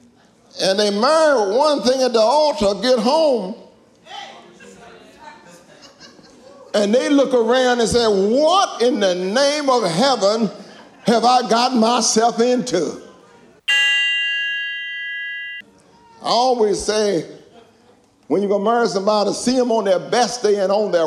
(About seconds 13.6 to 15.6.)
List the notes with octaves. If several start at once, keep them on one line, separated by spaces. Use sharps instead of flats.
G#6 B6 F7 G7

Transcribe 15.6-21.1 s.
I always say, when you're going to marry somebody, see them on their best day and on their